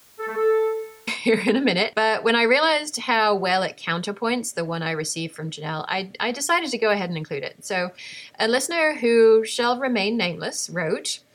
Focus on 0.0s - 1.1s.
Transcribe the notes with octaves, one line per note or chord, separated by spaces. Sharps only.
A4
A3
A4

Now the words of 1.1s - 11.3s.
hear in a minute. But when I realized how well it counterpoints the one I received from Janelle, I, I decided to go ahead and include it. So, a listener who shall remain nameless wrote